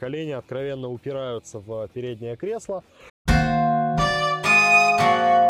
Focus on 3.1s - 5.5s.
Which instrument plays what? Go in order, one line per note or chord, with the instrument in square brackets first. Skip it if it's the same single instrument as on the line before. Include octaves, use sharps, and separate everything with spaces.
[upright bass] D#3 A#3 [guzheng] F4 F#4 C5
[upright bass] D#3 [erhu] D5
[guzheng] G#3 F4 [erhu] D#6
[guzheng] A#2 F3 [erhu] F#4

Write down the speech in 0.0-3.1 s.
Колени откровенно упираются в переднее кресло.